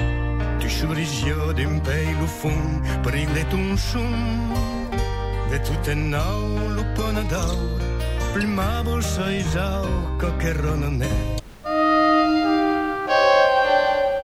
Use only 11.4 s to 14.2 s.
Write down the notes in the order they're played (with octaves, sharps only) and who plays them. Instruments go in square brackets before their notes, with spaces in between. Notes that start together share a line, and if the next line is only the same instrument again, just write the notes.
[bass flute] D#4 [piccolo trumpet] D#5 [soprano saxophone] F5
[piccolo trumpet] G4
[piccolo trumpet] C5 [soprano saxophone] C#5 [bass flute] D#5 [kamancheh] G5
[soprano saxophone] D4 [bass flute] C#5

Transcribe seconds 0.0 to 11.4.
churisio d'un pei lo fun, per il letun sum. De tutte nau lo pone d'aur, prima bolsa isau, che non è,